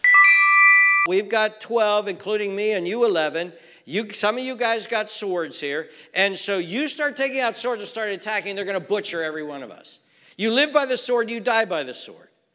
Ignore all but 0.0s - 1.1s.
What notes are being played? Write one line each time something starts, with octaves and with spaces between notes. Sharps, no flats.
B6
D6
D7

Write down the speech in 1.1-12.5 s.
We've got 12, including me, and you 11. You, some of you guys got swords here. And so you start taking out swords and start attacking, they're going to butcher every one of us. You live by the sword, you die by the sword.